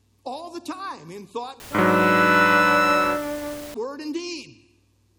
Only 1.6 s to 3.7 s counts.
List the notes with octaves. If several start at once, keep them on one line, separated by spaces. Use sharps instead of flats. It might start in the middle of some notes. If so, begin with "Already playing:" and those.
G#2 F#3 D4 B4 E6